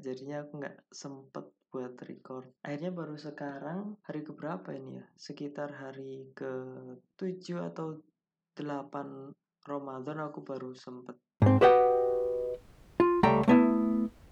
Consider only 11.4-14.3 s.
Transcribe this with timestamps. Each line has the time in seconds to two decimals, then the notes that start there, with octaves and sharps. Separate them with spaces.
11.42 G#2 C4
11.61 F#4 G4 B4 D#5 F#5 G5
13.00 F4
13.23 C#2 G3 A3 G5 A#5
13.48 A3 B3 E4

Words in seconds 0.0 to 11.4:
Jadinya aku nggak sempet buat record. Akhirnya baru sekarang hari keberapa ini ya? Sekitar hari ke 7 atau 8 Ramadan aku baru sempet